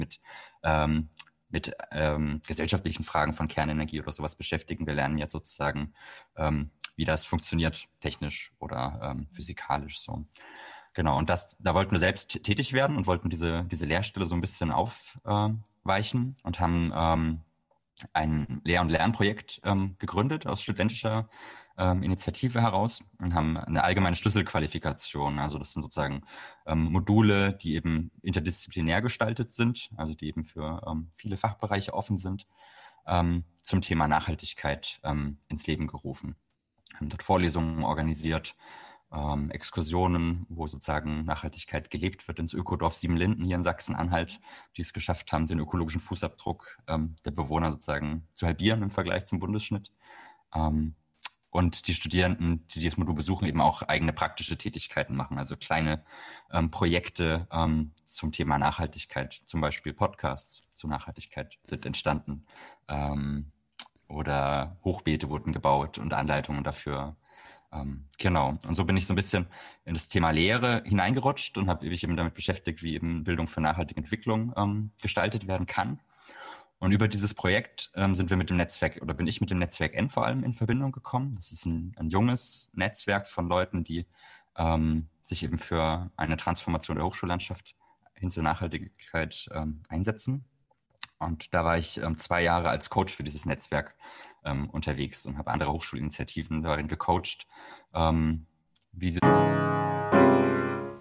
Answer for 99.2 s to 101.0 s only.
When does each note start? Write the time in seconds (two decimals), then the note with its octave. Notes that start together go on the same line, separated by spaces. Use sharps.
99.22 G#2 C#3 E3
100.12 G2 C3 G3 G#3 C#4 F4